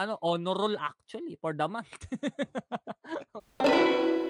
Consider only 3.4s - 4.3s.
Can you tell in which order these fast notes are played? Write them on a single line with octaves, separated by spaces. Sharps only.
C4 D4 B4 E4 F#4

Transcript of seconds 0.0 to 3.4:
ano, honor roll actually for the month.